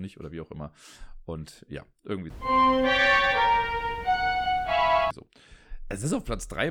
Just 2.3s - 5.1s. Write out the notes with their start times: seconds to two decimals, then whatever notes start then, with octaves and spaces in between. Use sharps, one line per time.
2.44 C4 C6
2.87 C#5 G5 D6 A6 B6
3.35 A#4
4.05 F#5
4.68 E5 F5 G#5 B5 C#6